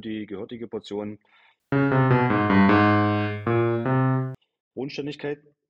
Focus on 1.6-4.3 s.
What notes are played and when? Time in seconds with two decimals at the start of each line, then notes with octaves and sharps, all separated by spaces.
1.72 C#3
1.91 C3
2.10 B2
2.30 G#2
2.50 G2
2.69 G#2
3.47 A#2
3.85 C3